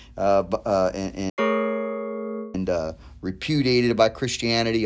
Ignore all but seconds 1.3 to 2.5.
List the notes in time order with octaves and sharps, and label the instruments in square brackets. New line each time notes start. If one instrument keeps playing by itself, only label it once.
[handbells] A3 G#4 A#4 C#5 C#6 C7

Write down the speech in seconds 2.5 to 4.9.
and repudiated by Christianity.